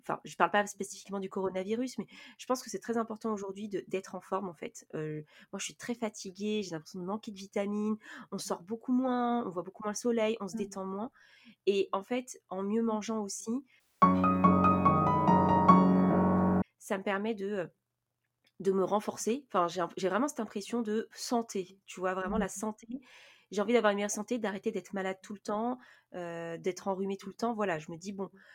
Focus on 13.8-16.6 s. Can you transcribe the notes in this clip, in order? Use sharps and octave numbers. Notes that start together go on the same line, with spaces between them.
F#2 C#6
D#6
F#1 C#6
D#6
D#3 C#6
B5
F#1 A#5
A#5
F#2 C#6
F#1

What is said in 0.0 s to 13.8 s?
Enfin, je ne parle pas spécifiquement du coronavirus, mais je pense que c'est très important aujourd'hui d'être en forme en fait. Euh, moi, je suis très fatiguée, j'ai l'impression de manquer de vitamines, on sort beaucoup moins, on voit beaucoup moins le soleil, on se détend moins. Et en fait, en mieux mangeant aussi,